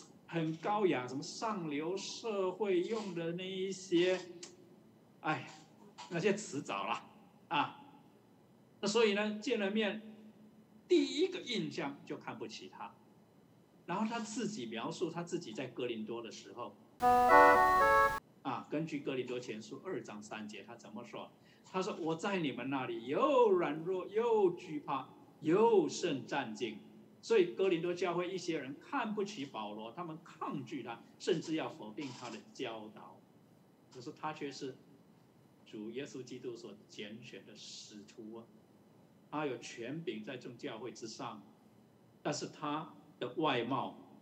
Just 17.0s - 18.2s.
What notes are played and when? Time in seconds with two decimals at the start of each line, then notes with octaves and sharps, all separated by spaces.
17.02 B3
17.28 D4 F#4 B4 E5
17.54 F#4
17.80 A4 C#5